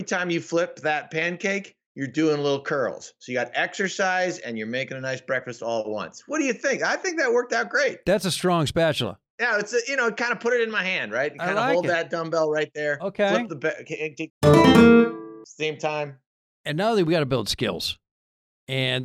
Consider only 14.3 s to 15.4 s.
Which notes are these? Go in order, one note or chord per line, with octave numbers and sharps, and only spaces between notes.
D3
E4
C4
A#3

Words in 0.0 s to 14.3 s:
time you flip that pancake, you're doing little curls. So you got exercise and you're making a nice breakfast all at once. What do you think? I think that worked out great. That's a strong spatula. Yeah, it's a, you know, kind of put it in my hand, right? Kind like of hold it. that dumbbell right there. Okay. Flip the pancake at the